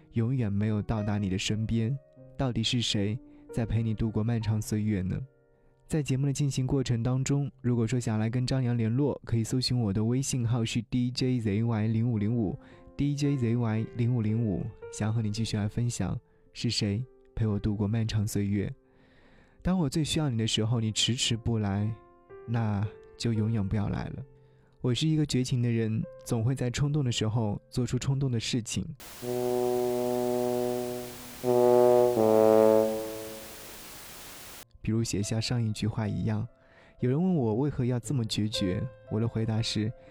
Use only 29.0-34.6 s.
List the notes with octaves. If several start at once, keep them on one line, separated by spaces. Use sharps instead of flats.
B2
B2
A2